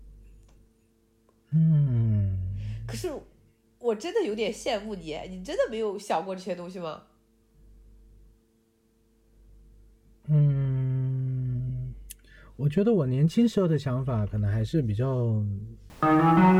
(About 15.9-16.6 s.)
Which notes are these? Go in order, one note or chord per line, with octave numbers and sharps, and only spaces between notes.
D#3
E3
F#3